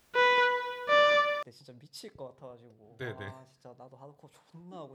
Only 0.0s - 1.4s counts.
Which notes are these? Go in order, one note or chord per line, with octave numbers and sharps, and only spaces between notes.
B4
D5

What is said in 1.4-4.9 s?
때 진짜 미칠 것 같아가지고 네네. 아 진짜 나도 하드코어 존나 하고